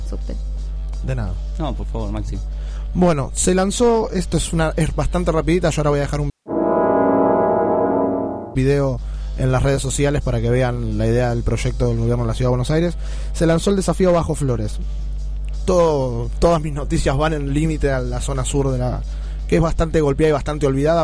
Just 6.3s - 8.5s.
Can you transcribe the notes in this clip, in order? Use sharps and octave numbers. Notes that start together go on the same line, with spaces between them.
A1 F#2 A#2 G#3 D4 E4